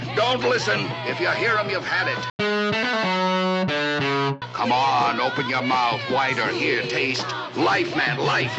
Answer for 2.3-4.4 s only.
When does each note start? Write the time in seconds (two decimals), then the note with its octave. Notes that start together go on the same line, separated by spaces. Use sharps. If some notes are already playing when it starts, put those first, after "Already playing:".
2.40 G#3
2.72 A3
2.83 B3
2.93 A3
3.03 F#3
3.68 D3
4.00 C#3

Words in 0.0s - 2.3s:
Don't listen. If you hear them, you've had it.